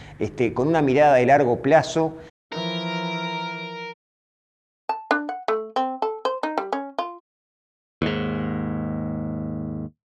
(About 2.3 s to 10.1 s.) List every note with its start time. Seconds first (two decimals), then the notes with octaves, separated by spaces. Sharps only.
2.52 E3 F3 A#4
4.89 A5
5.11 D4
5.29 F#5
5.48 A3
5.76 C4
6.02 A4
6.25 C5
6.43 D#4
6.58 G3
6.72 C#4
6.99 F4
8.02 D#2 G#2